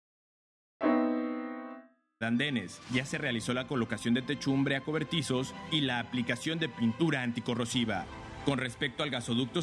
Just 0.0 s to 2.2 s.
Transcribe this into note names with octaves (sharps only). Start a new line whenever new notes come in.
B3 C4 D#4 C#5 E5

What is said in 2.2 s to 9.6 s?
de andenes. Ya se realizó la colocación de techumbre a cobertizos y la aplicación de pintura anticorrosiva. Con respecto al gasoducto,